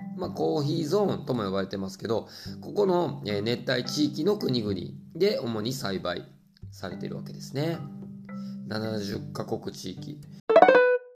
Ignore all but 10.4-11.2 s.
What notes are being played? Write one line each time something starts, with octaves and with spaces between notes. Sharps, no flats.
A4
E5
F#5
C5
B4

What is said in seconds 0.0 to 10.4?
まあ、コーヒーゾーンとも呼ばれてますけど、ここの熱帯地域の国々で主に栽培されてるわけですね。70カ国地域。